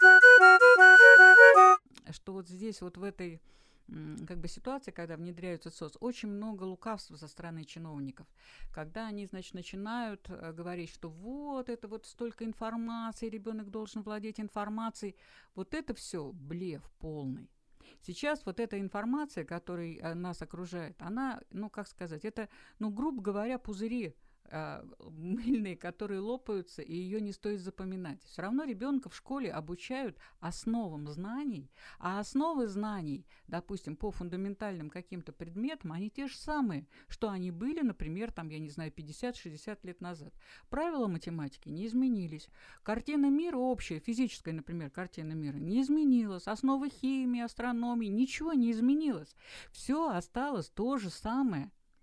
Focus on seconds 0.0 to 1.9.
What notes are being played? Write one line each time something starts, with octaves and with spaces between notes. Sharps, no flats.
F#4 F#6
B4 F#6
F#4 F6
B4 F6
F#4 F#6
A#4 C#5
F#4
A#4 C#5
F#4 D#6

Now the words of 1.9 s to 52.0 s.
что вот здесь, вот в этой как бы ситуации, когда внедряются СОС, очень много лукавства со стороны чиновников. Когда они, значит, начинают э, говорить, что вот это вот столько информации, ребенок должен владеть информацией, вот это все блеф полный. Сейчас вот эта информация, которая э, нас окружает, она, ну, как сказать, это, ну, грубо говоря, пузыри, э, мыльные, которые лопаются, и ее не стоит запоминать. Все равно ребенка в школе обучают основам знаний, а основы знаний, допустим, по фундаментальным каким-то предметам, они те же самые, что они были, например, там, я не знаю, 50-60 лет назад. Правила математики не изменились. Картина мира общая, физическая, например, картина мира не изменилась. Основы химии, астрономии, ничего не изменилось. Все осталось то же самое.